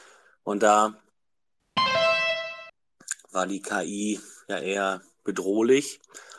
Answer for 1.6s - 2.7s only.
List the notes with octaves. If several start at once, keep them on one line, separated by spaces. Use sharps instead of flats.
C6
C5
E5